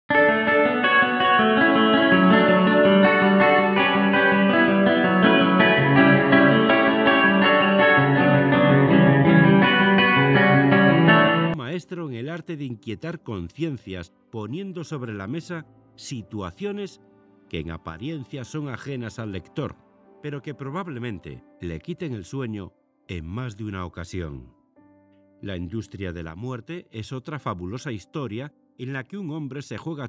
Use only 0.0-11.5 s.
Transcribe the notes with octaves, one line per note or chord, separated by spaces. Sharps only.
D4 A4
A3
D4 A4
B3
F#4 C#5
B3
F#4 C#5
A3
C#4 E4
A3
C#4 E4
F#3
A3 D4
F#3
A3 D4
G3
D4 F#4 A4
G3
D4 F#4 A4
G3
C#4 G4 B4
G3
C#4 G4 B4
G3
B3 E4
G3
B3 E4
F#3
A3 C#4 E4 B4
F#3
A3 C#4 E4 B4
C#3
G3 C#4 E4 G4
C#3
G3 C#4 E4 G4
A3
C#4 E4 G4 C#5
A3
C#4 E4 G4 C#5
G3
D4 F#4 A4 C#5
G3
D4 F#4 A4 C#5
C#3
F#3 B3 D4
C#3
F#3 B3 D4
C#3
E3 G3 C#4
C#3
E3 G3 C#4
G3
B3 F#4 B4
G3
B3 F#4 B4
C#3
G3 C#4 F#4
C#3
G3 C#4 F#4
E3
A3 D4 A4 C#5
E3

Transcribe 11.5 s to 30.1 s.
maestro en el arte de inquietar conciencias poniendo sobre la mesa situaciones que en apariencia son ajenas al lector, pero que probablemente le quiten el sueño en más de una ocasión. La industria de la muerte es otra fabulosa historia en la que un hombre se juega